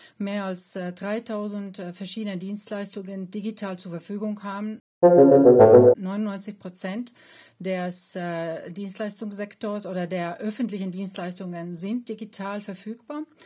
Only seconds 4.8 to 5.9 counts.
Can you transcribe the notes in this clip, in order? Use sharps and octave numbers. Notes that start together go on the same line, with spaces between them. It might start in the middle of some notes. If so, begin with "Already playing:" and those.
F3
C#3
C#3
B2
A2
B2